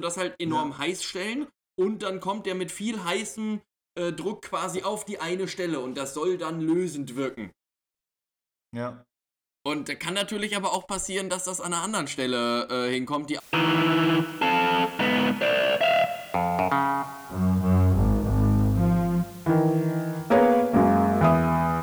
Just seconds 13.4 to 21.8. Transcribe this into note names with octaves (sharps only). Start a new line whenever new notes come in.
D#3 E3
C4 A4
G#2 B3
C5 D5
E5 F5
F2
F#2
C#3
F#2
F#2
G#1
G#1
F3
D#3 E3
A#3 B3 G#4 A#4 B4 C#5
F#2 G#3 A#3
E2 E5 D#6